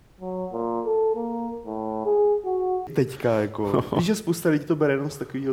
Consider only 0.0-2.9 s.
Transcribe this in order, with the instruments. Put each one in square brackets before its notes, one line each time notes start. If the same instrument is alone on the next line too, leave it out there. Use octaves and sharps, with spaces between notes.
[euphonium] F#3
A#2
A4
A#3
A2
G#4
F#4